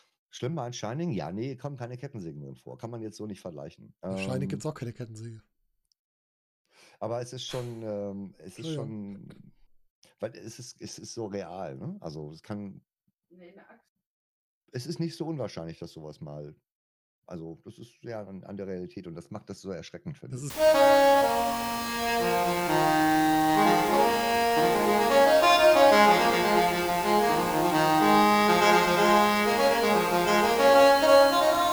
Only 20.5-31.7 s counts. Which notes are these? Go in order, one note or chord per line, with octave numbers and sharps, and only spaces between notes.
D#4
C#4
C#4
A#3
F3
F3
D#3
G#3
F3
G#3
C#4
A#3
D#3
F3
G#3
G#3
A#3
C#4
D#4
F4
D#4
C#4
G#3
F3
A#3
F3
G#3
F3
F3
F3
G#3
A#3
D#3
F3
D#3
F3
D#3
G#3
F3
G#3
F3
F3
G#3
A#3
C#4
A#3
G#3
F3
F3
G#3
A#3
C#4
C#4
D#4
C#4
F4
D#4
F4